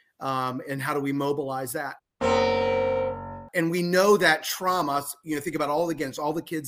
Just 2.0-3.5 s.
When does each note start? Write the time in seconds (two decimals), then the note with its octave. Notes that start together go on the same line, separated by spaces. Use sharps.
2.21 F#1 B3 C4 A#4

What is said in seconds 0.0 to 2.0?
um, and how do we mobilize that?